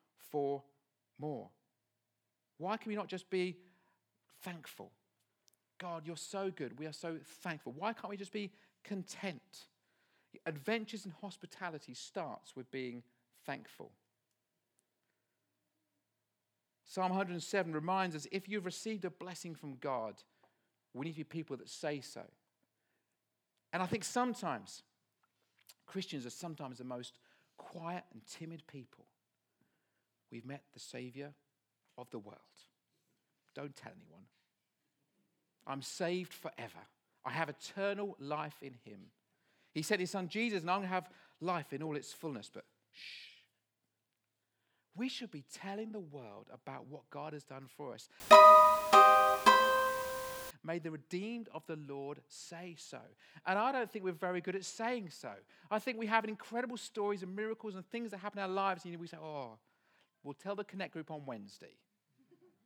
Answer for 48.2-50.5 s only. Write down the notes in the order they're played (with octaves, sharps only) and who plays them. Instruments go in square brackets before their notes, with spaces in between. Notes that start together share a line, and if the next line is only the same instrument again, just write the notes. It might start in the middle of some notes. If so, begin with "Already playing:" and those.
[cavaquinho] D#5 B5 D#6
G4 C5 D#5
C5 B5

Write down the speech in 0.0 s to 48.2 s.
for more? Why can we not just be thankful? God, you're so good. We are so thankful. Why can't we just be content? Adventures in hospitality starts with being thankful. Psalm 107 reminds us if you've received a blessing from God, we need to be people that say so. And I think sometimes Christians are sometimes the most quiet and timid people. We've met the Savior, of the world. Don't tell anyone. I'm saved forever. I have eternal life in him. He said his son Jesus, and I'm going to have life in all its fullness. But shh. We should be telling the world about what God has done for us.